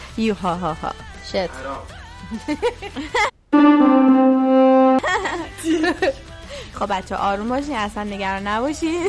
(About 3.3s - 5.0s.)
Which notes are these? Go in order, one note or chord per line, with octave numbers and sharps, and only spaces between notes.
D4
C4
C4
C4